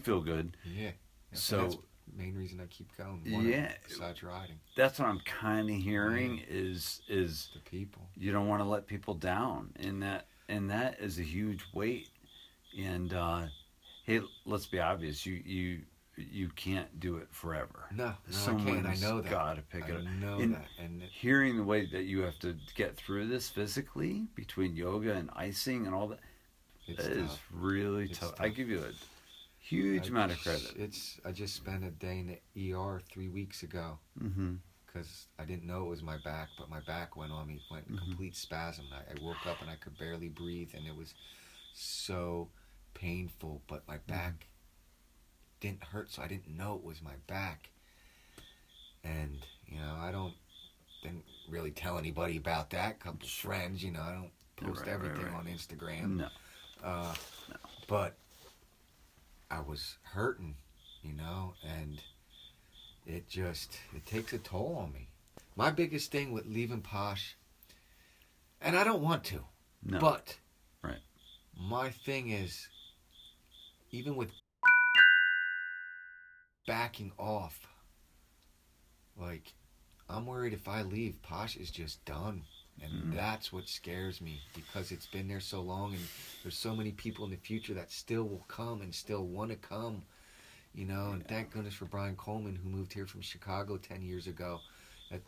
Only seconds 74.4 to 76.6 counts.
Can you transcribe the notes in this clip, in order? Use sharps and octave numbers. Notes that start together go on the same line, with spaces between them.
B5 F#6 D7
F#6 G6 A6 B6 F7